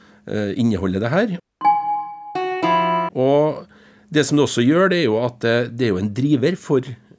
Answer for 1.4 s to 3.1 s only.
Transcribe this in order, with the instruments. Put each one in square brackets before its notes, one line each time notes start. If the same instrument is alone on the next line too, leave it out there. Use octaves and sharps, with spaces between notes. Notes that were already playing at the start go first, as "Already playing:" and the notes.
[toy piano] G#5 C6
[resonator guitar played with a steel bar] F#4
F3 E4